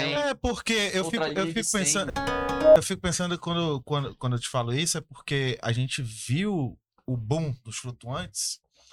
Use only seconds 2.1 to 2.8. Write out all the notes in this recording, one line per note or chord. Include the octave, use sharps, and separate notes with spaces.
C#4
B3
C#4
D#4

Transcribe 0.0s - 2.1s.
cem. É, porque eu fico, eu fico 100. pensando,